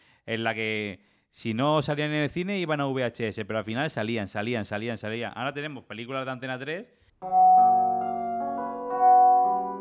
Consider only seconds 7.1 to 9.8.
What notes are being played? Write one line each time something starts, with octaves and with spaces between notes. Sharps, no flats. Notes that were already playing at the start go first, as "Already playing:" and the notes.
F#3
A#2
F5
C#4
B4
F#4
G3